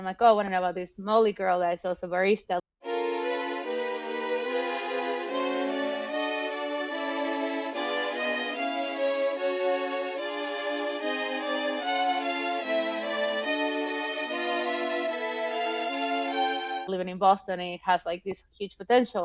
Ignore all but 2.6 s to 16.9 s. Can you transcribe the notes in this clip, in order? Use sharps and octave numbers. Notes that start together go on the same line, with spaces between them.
C#4 F4 A4 A#4
B4
A#3 D#4 G4 B4
B4
C4 F4 G#4
B4
A3 C#4 F#4 C5
D5
D4 F#4 A4 D#5
D5
C#4 E4 A4
B3 D4 F4 G#4 D5
D#5
C#4 E4 G#4 F5
C#5
C#4 F#4 A4 C#5
D4 F4 G#4 D5
C4 D#4 G#4 D#5
D5
C#4 F4 A4 F#5
F5
A3 C4 E4 E5
D5
D4 F#4 A4 D#5
D#5
B3 D4 F4
E5
B3 E4 A4
F5
C#4 F4 A4
G5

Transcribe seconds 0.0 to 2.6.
I'm like, oh, I want to know about this Molly girl that is also barista